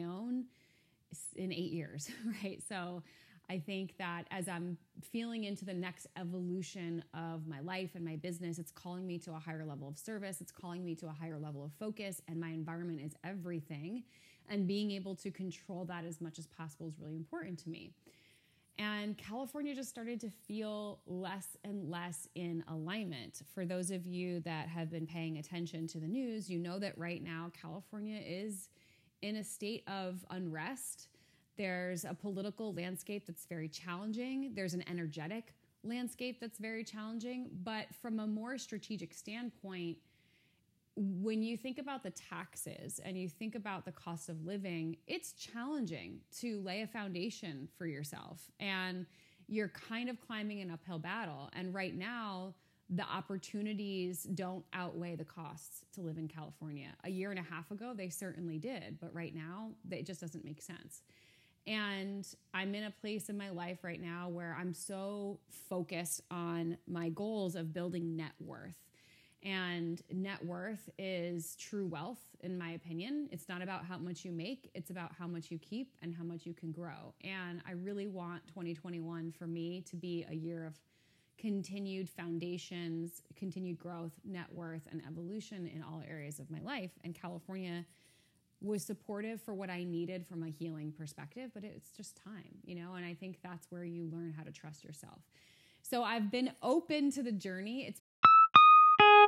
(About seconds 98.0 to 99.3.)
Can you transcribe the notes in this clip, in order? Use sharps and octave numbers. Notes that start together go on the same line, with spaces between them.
E6
D#6
G#4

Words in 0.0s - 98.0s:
own in eight years, right? So I think that as I'm feeling into the next evolution of my life and my business, it's calling me to a higher level of service. It's calling me to a higher level of focus, and my environment is everything. And being able to control that as much as possible is really important to me. And California just started to feel less and less in alignment. For those of you that have been paying attention to the news, you know that right now California is in a state of unrest there's a political landscape that's very challenging. There's an energetic landscape that's very challenging. But from a more strategic standpoint, when you think about the taxes and you think about the cost of living, it's challenging to lay a foundation for yourself. And you're kind of climbing an uphill battle. And right now, the opportunities don't outweigh the costs to live in California. A year and a half ago, they certainly did, but right now, it just doesn't make sense. And I'm in a place in my life right now where I'm so focused on my goals of building net worth and net worth is true wealth, in my opinion. It's not about how much you make, it's about how much you keep and how much you can grow. And I really want 2021 for me to be a year of continued foundations, continued growth, net worth, and evolution in all areas of my life. And California was supportive for what I needed from a healing perspective, but it's just time, you know? And I think that's where you learn how to trust yourself. So I've been open to the journey. It's